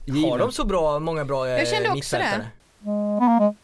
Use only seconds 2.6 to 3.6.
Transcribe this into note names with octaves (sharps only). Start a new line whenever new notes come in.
G#3
B3
A#3
G#3